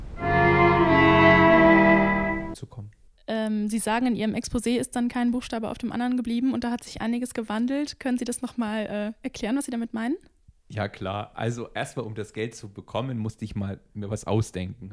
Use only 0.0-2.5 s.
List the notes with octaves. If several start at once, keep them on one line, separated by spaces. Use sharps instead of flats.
F2 C#3 F#3 A#3 F4
F#2 C#3 F#3 A3 E4
D#2 D#3 G3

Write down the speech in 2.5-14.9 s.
zu kommen. Ähm, Sie sagen, in Ihrem Exposé ist dann kein Buchstabe auf dem anderen geblieben und da hat sich einiges gewandelt. Können Sie das nochmal äh, erklären, was Sie damit meinen? Ja, klar. Also erstmal, um das Geld zu bekommen, musste ich mal mir was ausdenken.